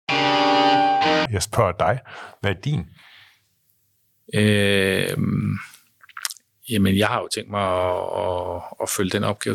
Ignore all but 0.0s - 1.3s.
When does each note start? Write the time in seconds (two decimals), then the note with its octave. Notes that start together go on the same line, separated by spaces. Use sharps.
0.10 D#2 C#3 D4 G5
1.03 F2 G#2 D#3 D#4